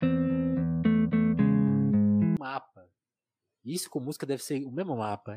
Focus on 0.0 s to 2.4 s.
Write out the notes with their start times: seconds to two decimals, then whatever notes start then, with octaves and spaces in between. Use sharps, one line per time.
0.02 E2 C4
0.30 E2
0.57 E2
0.85 E2 A3
1.12 E2 A3
1.39 C#3 G#3
1.67 G#2
1.93 G#2
2.22 E3